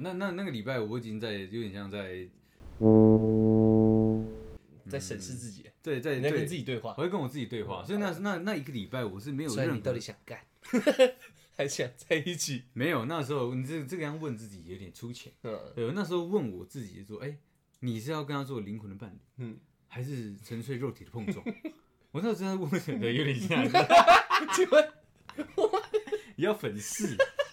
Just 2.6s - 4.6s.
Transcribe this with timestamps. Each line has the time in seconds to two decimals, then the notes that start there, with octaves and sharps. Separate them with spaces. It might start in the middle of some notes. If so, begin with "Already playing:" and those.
2.81 A2
3.20 A2